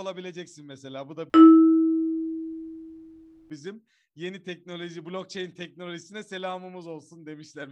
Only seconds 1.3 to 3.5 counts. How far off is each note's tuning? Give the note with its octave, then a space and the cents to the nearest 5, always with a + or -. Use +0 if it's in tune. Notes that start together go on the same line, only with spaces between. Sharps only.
E4 -35